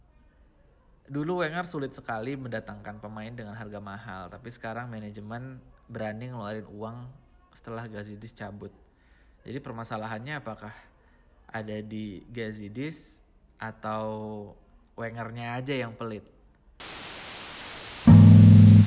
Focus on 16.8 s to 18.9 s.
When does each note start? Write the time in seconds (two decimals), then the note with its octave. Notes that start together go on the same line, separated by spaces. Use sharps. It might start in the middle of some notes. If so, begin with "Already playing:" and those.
18.07 G#2 E3 A#3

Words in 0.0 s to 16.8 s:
Dulu Wenger sulit sekali mendatangkan pemain dengan harga mahal, tapi sekarang manajemen berani ngeluarin uang setelah Gazidis cabut. Jadi permasalahannya apakah ada di Gazidis atau Wengernya aja yang pelit?